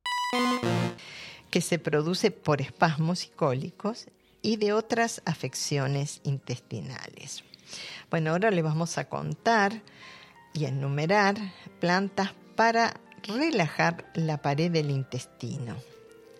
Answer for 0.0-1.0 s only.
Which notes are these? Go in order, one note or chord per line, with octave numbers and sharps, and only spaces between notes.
B5
B3 C6
A#2 F3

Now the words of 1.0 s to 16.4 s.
que se produce por espasmos y cólicos, y de otras afecciones intestinales. Bueno, ahora le vamos a contar y enumerar plantas para relajar la pared del intestino.